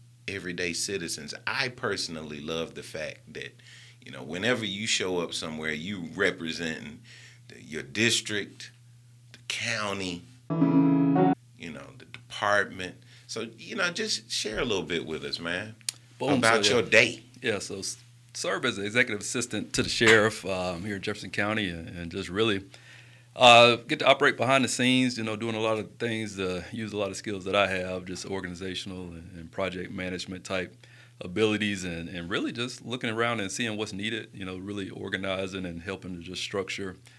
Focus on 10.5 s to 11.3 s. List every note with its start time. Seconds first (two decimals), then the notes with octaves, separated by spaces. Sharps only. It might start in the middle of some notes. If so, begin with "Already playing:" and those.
Already playing: D3 E3
10.61 C#3
11.15 F#3 C#4 F#4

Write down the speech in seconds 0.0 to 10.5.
everyday citizens? I personally love the fact that, you know, whenever you show up somewhere, you representing the, your district, the county,